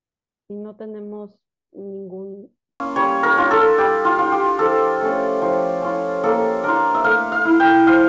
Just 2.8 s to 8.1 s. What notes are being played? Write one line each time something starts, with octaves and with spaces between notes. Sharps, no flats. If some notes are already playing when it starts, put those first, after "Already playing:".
Already playing: A#3 C#4 F4
G3 C#5
A#4
D4 F4
A4
G3 G4
F4
D4 F4
G4
F3 A4
A3 C#4
F3
C#4 F4
A#3 A4
D4 F4 A#4
E5
A3 F5
F5
E4
G5
F3 F5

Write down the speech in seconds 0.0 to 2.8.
Y no tenemos ningún